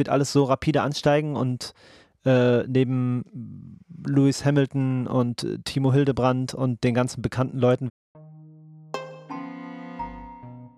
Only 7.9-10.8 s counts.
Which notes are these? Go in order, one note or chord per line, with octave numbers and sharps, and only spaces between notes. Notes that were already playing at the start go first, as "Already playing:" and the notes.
D#3
C5
F3 B3 C#4 A5 C6
G1 A#5
B2